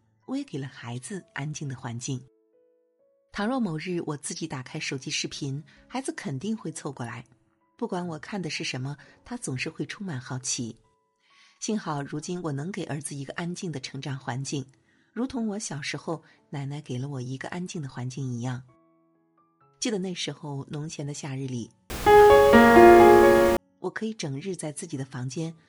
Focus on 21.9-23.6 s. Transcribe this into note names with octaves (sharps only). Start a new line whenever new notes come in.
G#4
C#5
A#3
F4
G#4
C#5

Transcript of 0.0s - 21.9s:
我也给了孩子安静的环境。倘若某日我自己打开手机视频，孩子肯定会凑过来，不管我看的是什么，他总是会充满好奇。幸好如今我能给儿子一个安静的成长环境，如同我小时候奶奶给了我一个安静的环境一样。记得那时候农闲的夏日里，